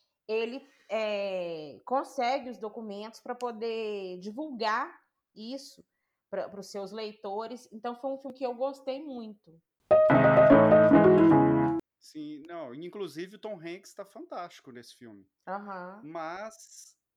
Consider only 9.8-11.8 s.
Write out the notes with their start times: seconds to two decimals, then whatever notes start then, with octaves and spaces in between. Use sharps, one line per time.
9.91 D#5
10.10 C2 C3 D#3 G#3 D#4
10.24 D#5
10.37 D#5
10.50 A2 E3 A3 D#4 C#5
10.71 D#5
10.91 G#2 E3 G#3
11.04 F#4
11.18 E4
11.30 E2 C#3 G#3 E4